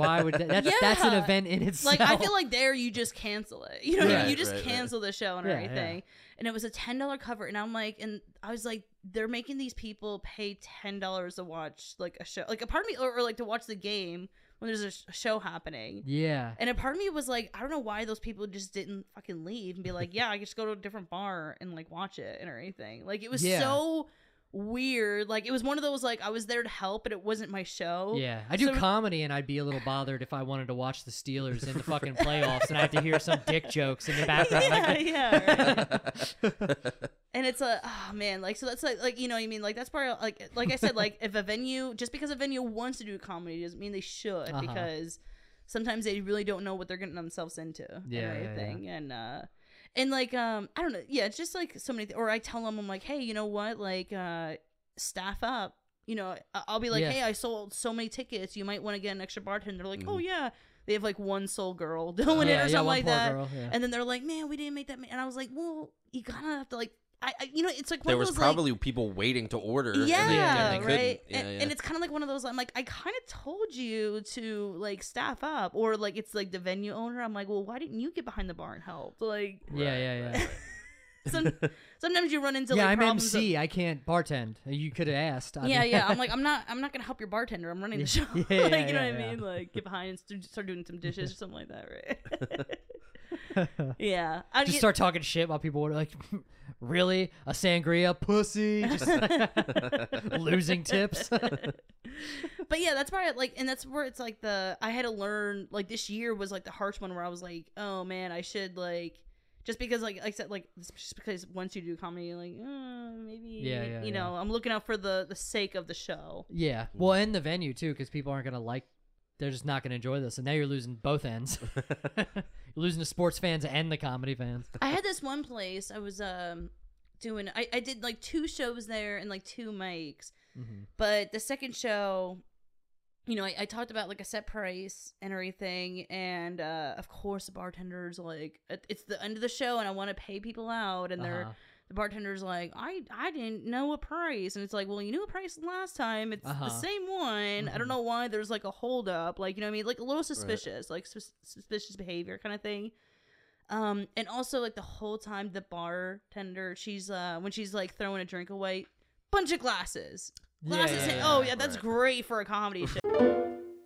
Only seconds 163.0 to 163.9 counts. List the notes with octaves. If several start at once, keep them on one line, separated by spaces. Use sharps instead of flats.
G#4
A4
D5
B3
F4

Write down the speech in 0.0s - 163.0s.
Why would that, that's that's an event in itself? like I feel like there you just cancel it. You know Right. You just right, right. cancel the show and Yeah, everything. And it was a ten dollar cover, and I'm like, and I was like, they're making these people pay ten dollars to watch like a show, like a part of me, or, or like to watch the game when there's a, sh- a show happening. yeah, And a part of me was like, I don't know why those people just didn't fucking leave and be like, yeah, I just go to a different bar and like watch it and or anything. Like it was Yeah. so weird. Like it was one of those like I was there to help, but it wasn't my show. yeah. I do So- comedy, and I'd be a little bothered if I wanted to watch the Steelers in the fucking playoffs, and I have to hear some dick jokes in the background. yeah, Like, yeah. right. and it's a oh man, like so that's like like you know what I mean like that's part of, like like I said like if a venue just because a venue wants to do comedy doesn't mean they should Uh-huh. because sometimes they really don't know what they're getting themselves into Yeah, and yeah, everything and uh and like um I don't know yeah it's just like so many th- or I tell them I'm like hey you know what? Like uh staff up. You know I'll be like Yeah. hey I sold so many tickets. You might want to get an extra bartender. They're like oh yeah. They have like one soul girl doing Yeah, it or yeah, something one like that. girl, and then they're like man we didn't make that many. and I was like well you kind of have to like I, I you know it's like one There of was those, like- probably people waiting to order. and they- yeah, and they right. Yeah, and, yeah. and it's kind of like one of those. I'm like, I kind of told you to like staff up, or like it's like the venue owner. I'm like, well, why didn't you get behind the bar and help? Like, Yeah, yeah, yeah. Some, sometimes you run into yeah, like yeah I'm problems. of- I can't bartend. You could have asked. I yeah, mean- yeah. I'm like, I'm not, I'm not gonna help your bartender. I'm running the show. Yeah, like, yeah, you know yeah, what I yeah. mean? Like, get behind and st- start doing some dishes or something like that, right? yeah. I just get- start talking shit while people were like, "Really, a sangria, pussy?" Just losing tips. but yeah, that's why I like, and that's where it's like the I had to learn like this year was like the harsh one where I was like, oh man, I should like just because like, like I said like just because once you do comedy, you're like uh, maybe Yeah, yeah, you know I'm looking out for the the sake of the show. yeah, well, and the venue too, because people aren't gonna like. They're just not gonna enjoy this, and now you're losing both ends. you're losing the sports fans and the comedy fans. I had this one place I was um doing I, I did like two shows there and like two mics. But the second show, you know, I, I talked about like a set price and everything, and uh of course the bartender's like it's the end of the show and I want to pay people out and Uh-huh. they're the bartender's like, I I didn't know a price, and it's like, well, you knew a price last time. It's Uh-huh. the same one. I don't know why there's like a hold up, like you know what I mean, like a little suspicious, like sus- suspicious behavior kind of thing. Um, and also like the whole time the bartender, she's uh when she's like throwing a drink away, bunch of glasses. Yeah, Glasses. yeah, and- yeah, oh yeah, that's great for a comedy show.